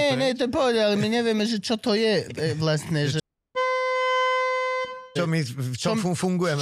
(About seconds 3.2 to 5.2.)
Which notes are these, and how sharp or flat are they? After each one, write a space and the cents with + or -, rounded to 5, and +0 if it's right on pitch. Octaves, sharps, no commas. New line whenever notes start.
C5 -35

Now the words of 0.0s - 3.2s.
to je. nie, to je pohode, ale my nevieme, že čo to je e, vlastne. Že Že,